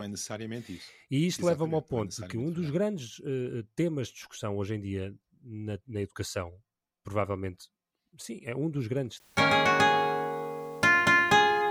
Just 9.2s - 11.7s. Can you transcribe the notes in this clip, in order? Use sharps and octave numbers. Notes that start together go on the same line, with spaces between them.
D#3 A#3 C#4 A#4
G#4
F#4
G#4
F4
F4
G#4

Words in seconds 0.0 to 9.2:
não é necessariamente isso. E isto leva-me ao é ponto é que um dos verdade. grandes uh, temas de discussão hoje em dia na, na educação, provavelmente, sim, é um dos grandes